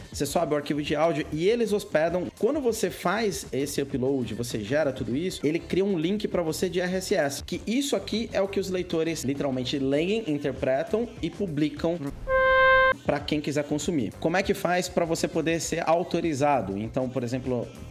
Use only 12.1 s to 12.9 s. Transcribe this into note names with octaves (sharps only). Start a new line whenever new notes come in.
C5